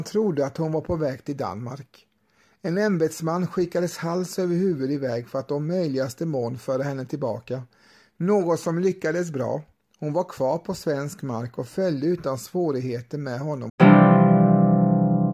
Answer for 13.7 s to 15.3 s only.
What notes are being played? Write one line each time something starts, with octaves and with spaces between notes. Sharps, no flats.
C3 E3 F3 G3 D4